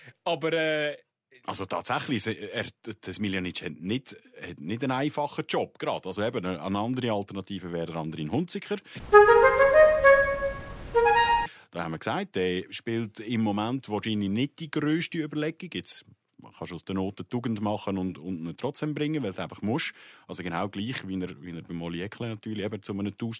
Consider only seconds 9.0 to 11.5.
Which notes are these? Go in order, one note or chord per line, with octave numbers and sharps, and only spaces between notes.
G#4
A#4
C5
C#5
D#5
C#5
A#4
G#5
A#5